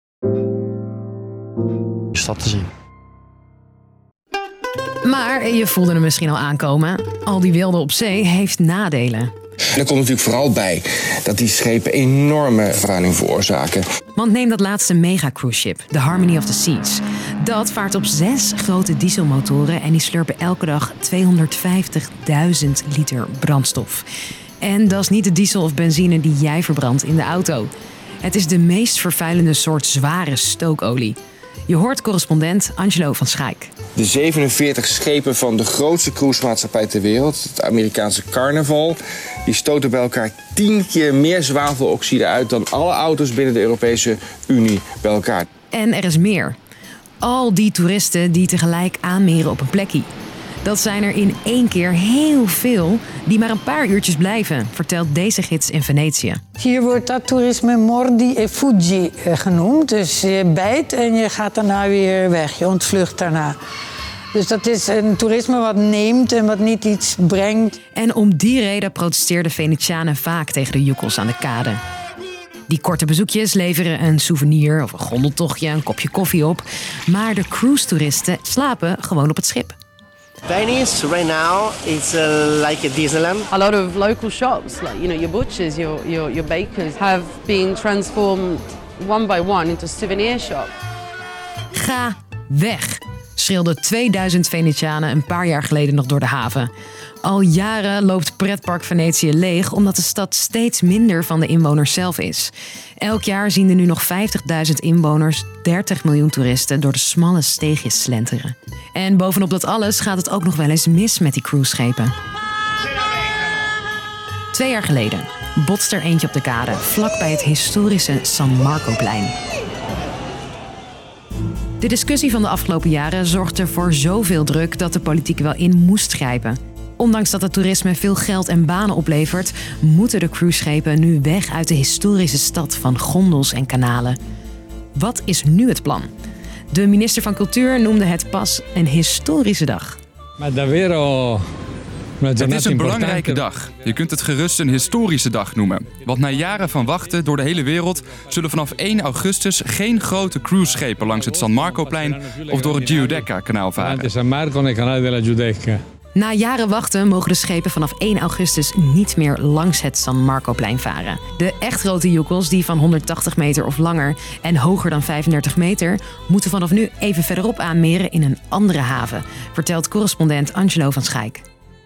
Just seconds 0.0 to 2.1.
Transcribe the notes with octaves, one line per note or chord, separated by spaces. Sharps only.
A2 G3 C4
A2 F3 A#3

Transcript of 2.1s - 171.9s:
stad te zien. Maar je voelde hem misschien al aankomen. Al die wilde op zee heeft nadelen. En er komt natuurlijk vooral bij dat die schepen enorme vervuiling veroorzaken. Want neem dat laatste mega cruise ship, de Harmony of the Seas. Dat vaart op zes grote dieselmotoren en die slurpen elke dag 250.000 liter brandstof. En dat is niet de diesel of benzine die jij verbrandt in de auto. Het is de meest vervuilende soort zware stookolie. Je hoort correspondent Angelo van Schaik. De 47 schepen van de grootste cruisemaatschappij ter wereld, het Amerikaanse Carnival, die stoten bij elkaar 10 keer meer zwaveloxide uit dan alle auto's binnen de Europese Unie bij elkaar. En er is meer. Al die toeristen die tegelijk aanmeren op een plekje. Dat zijn er in één keer heel veel die maar een paar uurtjes blijven, vertelt deze gids in Venetië. Hier wordt dat toerisme mordi e fuggi genoemd. Dus je bijt en je gaat daarna weer weg. Je ontvlucht daarna. Dus dat is een toerisme wat neemt en wat niet iets brengt. En om die reden protesteerden Venetianen vaak tegen de joekels aan de kade. Die korte bezoekjes leveren een souvenir of een gondeltochtje, een kopje koffie op. Maar de cruise-toeristen slapen gewoon op het schip. Venice right now is uh, like a Disneyland. A lot of local shops, like you know your butchers, your your, your bakers, have been transformed one by one into souvenir shop. Ga weg, schreeuwden 2000 Venetianen een paar jaar geleden nog door de haven. Al jaren loopt pretpark Venetië leeg omdat de stad steeds minder van de inwoners zelf is. Elk jaar zien er nu nog 50.000 inwoners 30 miljoen toeristen door de smalle steegjes slenteren. En bovenop dat alles gaat het ook nog wel eens mis met die cruiseschepen. Twee jaar geleden botst er eentje op de kade, vlak bij het historische San Marcoplein. De discussie van de afgelopen jaren zorgde voor zoveel druk dat de politiek wel in moest grijpen. Ondanks dat het toerisme veel geld en banen oplevert, moeten de cruiseschepen nu weg uit de historische stad van gondels en kanalen. Wat is nu het plan? De minister van Cultuur noemde het pas een historische dag. Maar davvero Het is een belangrijke dag. Je kunt het gerust een historische dag noemen. Want na jaren van wachten door de hele wereld zullen vanaf 1 augustus geen grote cruiseschepen langs het San Marcoplein of door het Giudecca-kanaal varen. San Marco nel canale della Giudecca. Na jaren wachten mogen de schepen vanaf 1 augustus niet meer langs het San Marcoplein varen. De echt grote joekels, die van 180 meter of langer en hoger dan 35 meter, moeten vanaf nu even verderop aanmeren in een andere haven, vertelt correspondent Angelo van Schaik.